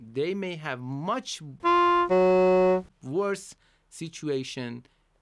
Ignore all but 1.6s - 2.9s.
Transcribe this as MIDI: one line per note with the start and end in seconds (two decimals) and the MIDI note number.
1.65 2.03 65
2.10 2.75 54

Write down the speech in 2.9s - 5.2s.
worse situation